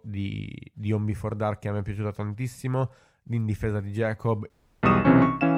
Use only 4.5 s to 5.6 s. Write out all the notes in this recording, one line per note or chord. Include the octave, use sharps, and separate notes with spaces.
B1 E2 G3 C#6 D#6 E7
B1 C3 E3 C4 C#4 C#6
C#6
E3 C#4 F5 E7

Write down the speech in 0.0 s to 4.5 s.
di, di On Before Dark che a me è piaciuta tantissimo in difesa di Jacob